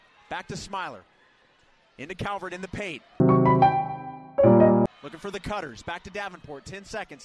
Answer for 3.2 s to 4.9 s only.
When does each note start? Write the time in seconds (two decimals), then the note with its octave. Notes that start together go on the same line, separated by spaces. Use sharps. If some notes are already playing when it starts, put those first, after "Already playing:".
Already playing: C3 D#3 F#3
3.29 C#6
3.46 B5
3.62 G5
4.38 C#5
4.43 A#2 G3 A#3 D5
4.60 D#5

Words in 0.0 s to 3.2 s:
Back to Smiler. Into Calvert in the paint.